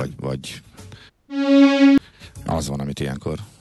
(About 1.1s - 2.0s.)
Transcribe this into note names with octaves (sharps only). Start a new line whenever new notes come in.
C#4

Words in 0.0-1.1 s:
vagy, vagy